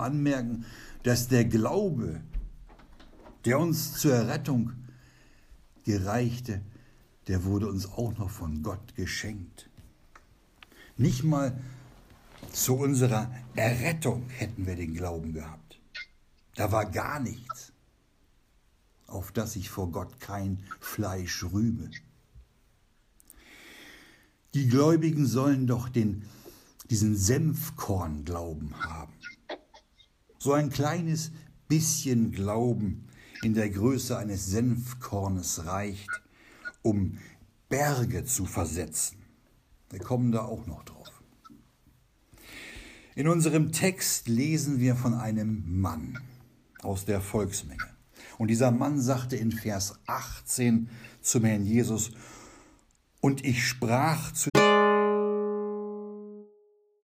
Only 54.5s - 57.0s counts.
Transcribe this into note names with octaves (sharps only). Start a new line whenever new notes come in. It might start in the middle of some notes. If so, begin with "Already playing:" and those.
G#3 D5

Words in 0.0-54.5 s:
anmerken, dass der Glaube der uns zur Errettung gereichte, der wurde uns auch noch von Gott geschenkt. Nicht mal zu unserer Errettung hätten wir den Glauben gehabt. Da war gar nichts, auf das ich vor Gott kein Fleisch rühme. Die Gläubigen sollen doch den, diesen Senfkorn-Glauben haben. So ein kleines bisschen Glauben, in der Größe eines Senfkornes reicht, um Berge zu versetzen. Wir kommen da auch noch drauf. In unserem Text lesen wir von einem Mann aus der Volksmenge. Und dieser Mann sagte in Vers 18 zum Herrn Jesus, und ich sprach zu